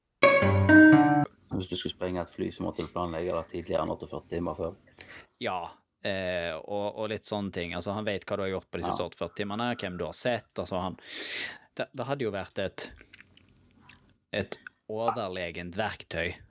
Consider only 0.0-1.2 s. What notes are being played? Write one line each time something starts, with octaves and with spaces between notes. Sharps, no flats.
C#5
G2
D#4
D3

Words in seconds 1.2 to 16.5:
Hvis du skulle sprenge et fly, så måtte du planlegge det tidligere enn 48 timer før. Ja, eh, og, og litt sånne ting. Altså, han vet hva du har gjort på de siste 48 timene, hvem du har sett. Altså, han det, det hadde jo vært et et overlegent verktøy